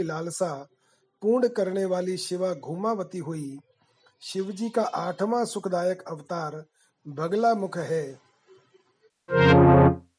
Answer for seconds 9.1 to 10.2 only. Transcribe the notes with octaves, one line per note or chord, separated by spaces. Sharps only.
F2 C#3 F3 A#4 C5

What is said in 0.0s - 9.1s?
लालसा पूर्ण करने वाली शिवा घूमावती हुई। शिवजी का आठवां सुखदायक अवतार बगला मुख है।